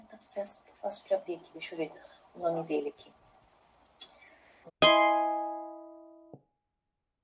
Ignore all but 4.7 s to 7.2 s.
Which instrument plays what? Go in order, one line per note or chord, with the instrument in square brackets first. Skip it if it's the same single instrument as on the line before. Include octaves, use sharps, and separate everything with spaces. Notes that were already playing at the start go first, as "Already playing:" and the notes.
[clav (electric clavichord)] E4 D#5 [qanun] G#5 C6